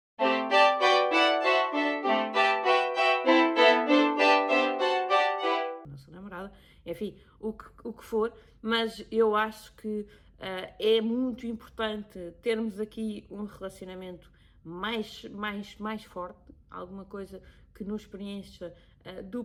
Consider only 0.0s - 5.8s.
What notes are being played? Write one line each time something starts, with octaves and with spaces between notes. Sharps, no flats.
A3 C4 G4
G4 D5 A5
F#4 B4 D5 G5
E4 A4 D5 F#5
F#4 C5 E5 A5
D4 A4 E5
A3 C4 G4
G4 B4 E5 A5
F#4 B4 E5 G5
F#4 B4 E5 G5
C4 E4 A4 C5
B3 E4 A4 E5
D4 A4 C5
D4 G4 B4 E5 A5
B3 D4 G4 C5 E5
F#4 C5 F#5 A5
G4 D5 F#5 A5
E4 G4 B4 F#5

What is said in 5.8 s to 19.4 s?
nossa namorada, enfim, o que, o que for, mas eu acho que é muito importante termos aqui um relacionamento mais, mais, mais forte, alguma coisa que nos preencha do